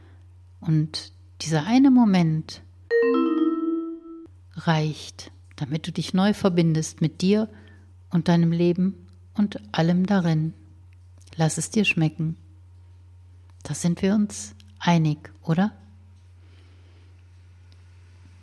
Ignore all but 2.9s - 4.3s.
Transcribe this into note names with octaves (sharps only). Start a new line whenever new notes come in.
A#4
C4
E4
D#4
E4